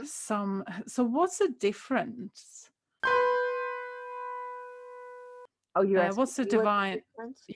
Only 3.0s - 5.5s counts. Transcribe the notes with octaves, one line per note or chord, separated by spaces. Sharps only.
B4 C6 G6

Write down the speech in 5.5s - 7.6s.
oh you Uh, what's the divine- difference?